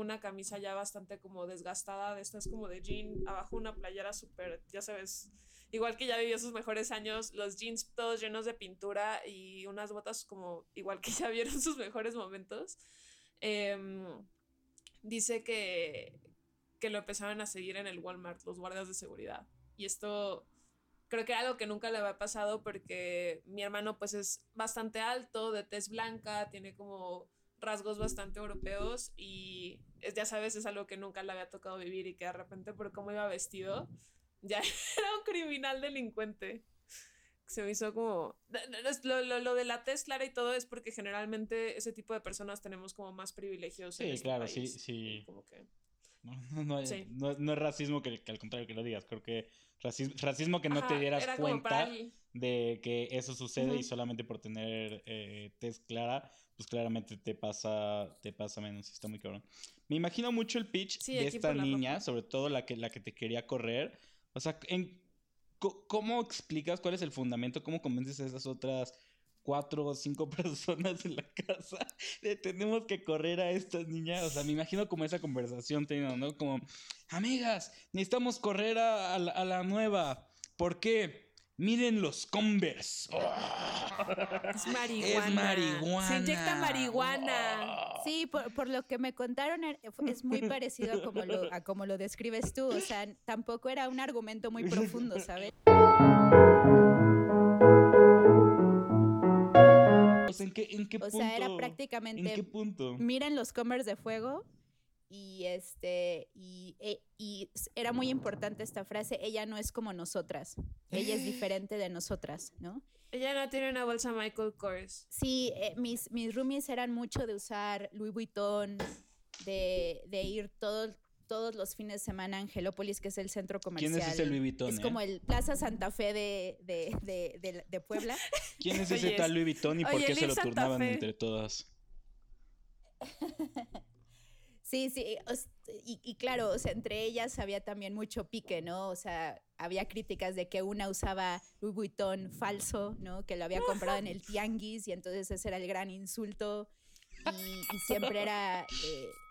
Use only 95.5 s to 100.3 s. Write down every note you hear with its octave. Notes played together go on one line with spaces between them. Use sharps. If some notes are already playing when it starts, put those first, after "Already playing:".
F#2 A4
C#3 G#3
F#2 G#4 B4
C#3 G#3
A2
G#3
A2 G#4 B4
G#3 G#4 B4
G#4
A2 A4
F#3
A2
F#3
B2 C#5 F5
G#3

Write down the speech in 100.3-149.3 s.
O sea, ¿en qué, en qué punto? O sea, era prácticamente. ¿En qué punto? Miren los comers de fuego. Y este, y, e, y, era muy importante esta frase, ella no es como nosotras, ella es diferente de nosotras, ¿no? Ella no tiene una bolsa Michael Kors. Sí, eh, mis, mis roomies eran mucho de usar Louis Vuitton, de, de ir todo, todos los fines de semana a Angelópolis, que es el centro comercial. ¿Quién es ese Louis Vuitton? Es como el Plaza Santa Fe de, de, de, Puebla. ¿Quién es ese tal Louis Vuitton y por qué se lo turnaban entre todas? Sí, sí, y, y, claro, o sea, entre ellas había también mucho pique, ¿no? O sea, había críticas de que una usaba Louis Vuitton falso, ¿no? Que lo había comprado en el tianguis y entonces ese era el gran insulto y, siempre era... Eh,